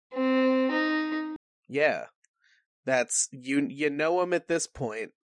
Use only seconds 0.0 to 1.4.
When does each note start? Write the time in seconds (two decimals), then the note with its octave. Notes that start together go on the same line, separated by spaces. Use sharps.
0.13 C4
0.71 D#4